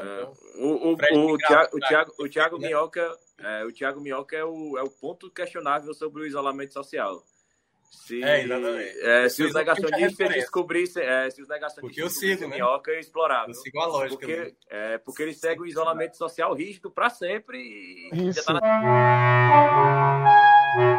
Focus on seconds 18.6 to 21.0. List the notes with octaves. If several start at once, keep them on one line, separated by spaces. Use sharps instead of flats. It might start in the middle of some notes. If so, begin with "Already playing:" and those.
A3
B2
D4
C#3
G#5
B2